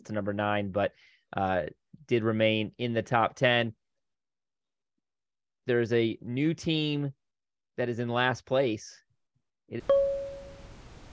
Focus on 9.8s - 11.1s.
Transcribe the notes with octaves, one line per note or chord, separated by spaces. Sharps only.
C#5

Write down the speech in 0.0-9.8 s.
to number nine, but uh, did remain in the top ten. There's a new team that is in last place. It